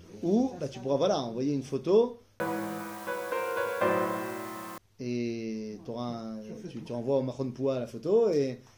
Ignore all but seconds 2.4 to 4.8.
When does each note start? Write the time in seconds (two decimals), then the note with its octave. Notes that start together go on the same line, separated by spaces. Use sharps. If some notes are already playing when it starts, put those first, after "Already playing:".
Already playing: A1 G#2 E3 B4 C#5
3.07 B4 C#5
3.32 A#4 C5
3.56 B4 C#5
3.81 B1 A2 F#3 C5 D5